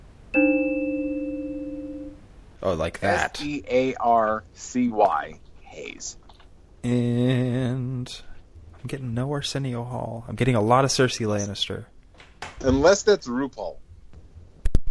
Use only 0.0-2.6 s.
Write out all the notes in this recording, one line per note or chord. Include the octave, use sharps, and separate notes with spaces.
D4 D#4 C5 E7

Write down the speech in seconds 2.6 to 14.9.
Oh, like that. S E A R C Y Hayes. And I'm getting no Arsenio Hall. I'm getting a lot of Cersei Lannister. Unless that's RuPaul.